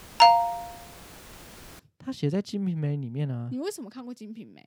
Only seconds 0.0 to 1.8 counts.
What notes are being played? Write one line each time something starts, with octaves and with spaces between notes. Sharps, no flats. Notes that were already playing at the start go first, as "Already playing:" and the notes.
F5 A#5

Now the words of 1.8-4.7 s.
他写在《金瓶梅》里面啊你，为什么看过《金瓶梅》？